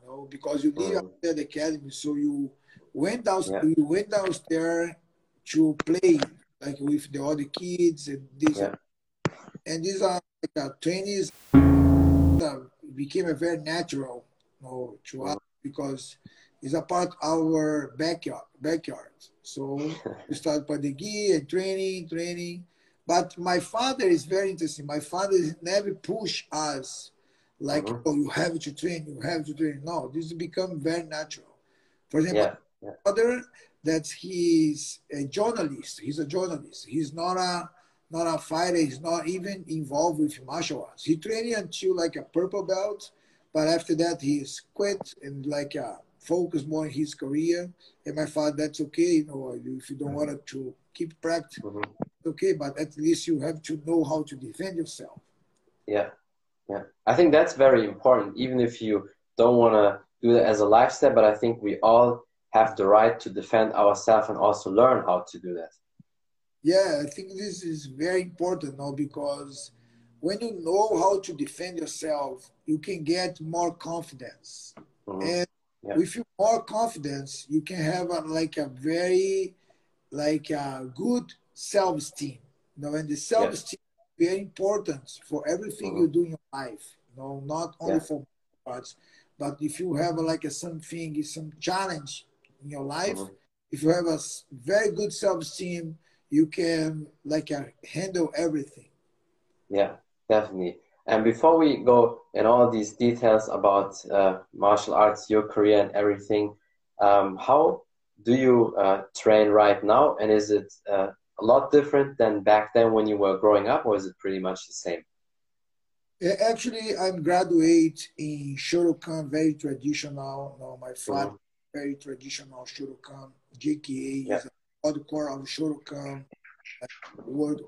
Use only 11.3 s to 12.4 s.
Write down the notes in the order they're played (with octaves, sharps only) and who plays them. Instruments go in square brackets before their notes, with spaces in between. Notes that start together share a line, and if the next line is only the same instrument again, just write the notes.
[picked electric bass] F1 E2 C#3 C#4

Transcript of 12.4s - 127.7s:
are became a very natural you know, to mm. us because it's a part of our backyard backyard. So we start by the gear and training, training. But my father is very interesting. My father never push us like uh-huh. oh you have to train you have to train no this become very natural for example yeah. yeah. other that he's a journalist he's a journalist he's not a not a fighter he's not even involved with martial arts he trained until like a purple belt but after that he's quit and like uh, focus more on his career and my father that's okay you know if you don't uh-huh. want to keep practice uh-huh. okay but at least you have to know how to defend yourself yeah yeah, I think that's very important, even if you don't want to do that as a lifestyle. But I think we all have the right to defend ourselves and also learn how to do that. Yeah, I think this is very important now because when you know how to defend yourself, you can get more confidence. Mm-hmm. And yeah. with more confidence, you can have a, like a very like a good self-esteem. You know, and the self-esteem very important for everything mm-hmm. you do in your life. You know, not only yeah. for parts, but if you have like a something, some challenge in your life, mm-hmm. if you have a very good self-esteem, you can like uh, handle everything. Yeah, definitely. And before we go in all these details about uh, martial arts, your career and everything, um, how do you uh, train right now? And is it uh, a lot different than back then when you were growing up, or is it pretty much the same? Actually, I'm graduate in Shotokan, very traditional. No, my father, mm. very traditional Shotokan. JKA yeah. is a core of Shotokan, world,